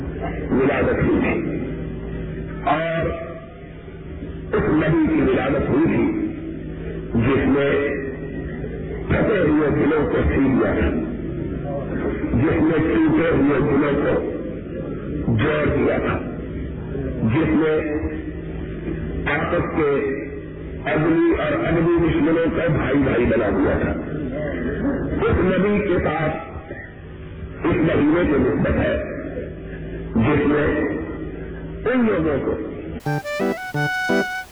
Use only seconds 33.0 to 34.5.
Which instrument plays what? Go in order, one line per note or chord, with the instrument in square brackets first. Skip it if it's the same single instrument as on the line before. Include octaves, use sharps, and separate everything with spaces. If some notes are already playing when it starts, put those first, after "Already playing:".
[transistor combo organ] D3 [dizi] G5
[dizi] D5
[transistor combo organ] G3 B3 E4 [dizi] E5
[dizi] F#5
[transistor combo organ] D3 [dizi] F#5
[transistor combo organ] G3 B3 E4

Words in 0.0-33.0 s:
ولادت ہوئی تھی۔ اور اس نبی کی ولادت ہوئی تھی جس میں پھٹے ہوئے دلوں کو سی دیا تھا جس میں ٹوٹے ہوئے دلوں کو جوڑ دیا تھا، جس میں آپس کے ادبی اور ادبی دشمنوں کو بھائی بھائی بنا دیا تھا۔ اس نبی کے پاس اس مہینے کی نسبت ہے، جس میں ان لوگوں کو